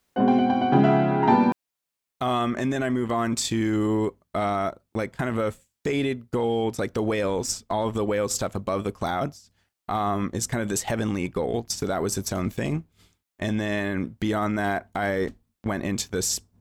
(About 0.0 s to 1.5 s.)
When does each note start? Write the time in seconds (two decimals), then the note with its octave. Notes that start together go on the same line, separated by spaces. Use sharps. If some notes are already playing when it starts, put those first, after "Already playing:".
0.16 B2 G#3 C4 F#5
0.28 G5
0.38 F#5
0.50 G5
0.61 F#5
0.72 C#3 F3 G#3 G5
0.84 E5 F#5
1.23 A#5
1.27 A#2 G3 B3 G5 A5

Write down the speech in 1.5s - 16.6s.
um and then i move on to uh like kind of a faded gold, like the whales, all of the whale stuff above the clouds, um, is kind of this heavenly gold. So that was its own thing. And then beyond that, I went into this